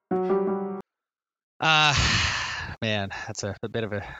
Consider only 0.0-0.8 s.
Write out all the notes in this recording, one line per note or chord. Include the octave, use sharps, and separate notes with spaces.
F#3 F#4
G3 G4
G3 G4